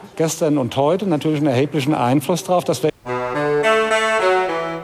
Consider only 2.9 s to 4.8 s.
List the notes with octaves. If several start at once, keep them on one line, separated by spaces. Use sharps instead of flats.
B2
D3
A3
A3
F#3
E3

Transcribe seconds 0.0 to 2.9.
gestern und heute natürlich einen erheblichen Einfluss darauf, dass wir